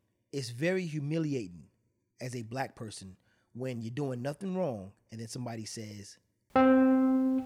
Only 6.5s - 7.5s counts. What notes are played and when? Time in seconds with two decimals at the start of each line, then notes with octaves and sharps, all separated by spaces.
6.56 C4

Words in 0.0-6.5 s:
it's very humiliating as a black person when you're doing nothing wrong and then somebody says,